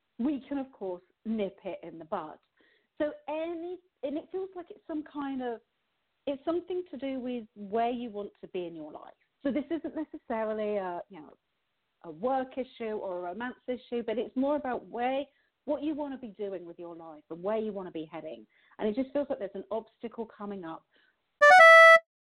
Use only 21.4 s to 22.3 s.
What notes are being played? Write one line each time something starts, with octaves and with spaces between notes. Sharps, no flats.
D5
F#5
E5